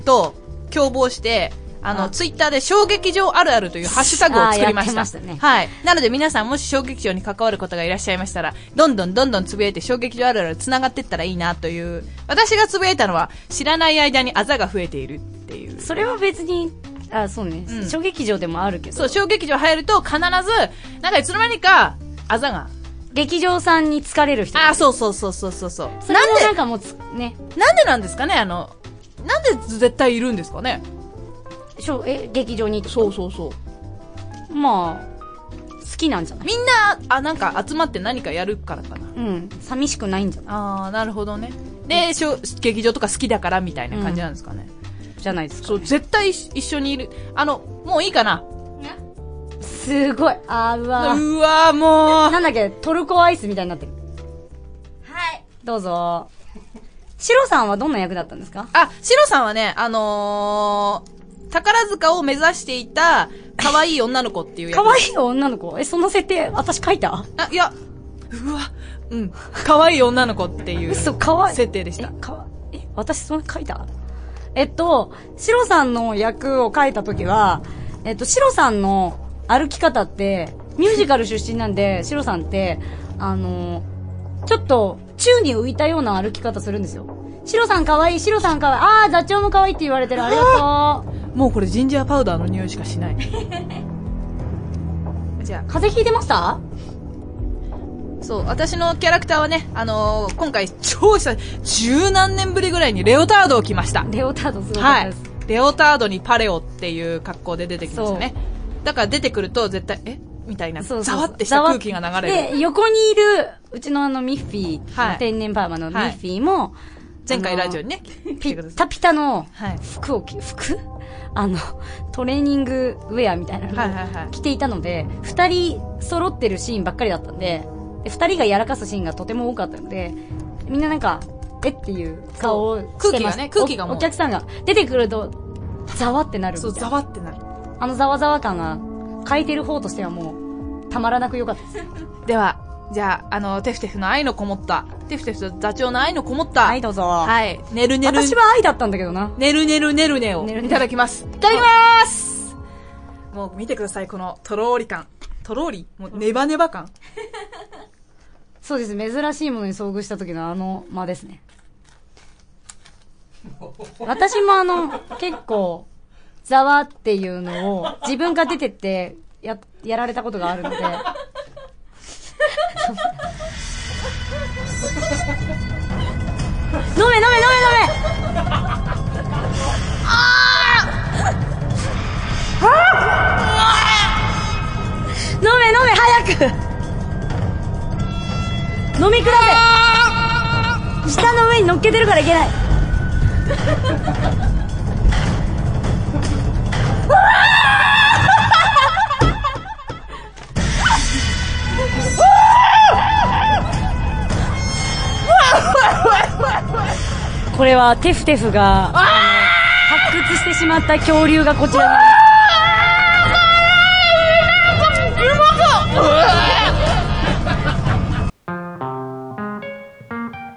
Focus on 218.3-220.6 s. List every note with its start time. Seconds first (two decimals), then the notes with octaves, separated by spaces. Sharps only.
218.48 F3
218.81 C3
219.38 G#3
219.62 C#5
220.11 A#3
220.33 G5